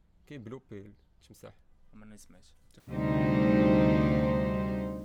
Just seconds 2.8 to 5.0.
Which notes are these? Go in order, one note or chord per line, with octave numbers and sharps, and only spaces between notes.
D2 C3 G3 D#4 C5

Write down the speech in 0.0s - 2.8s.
كاين بلو بيل تمسح ما نسمعش.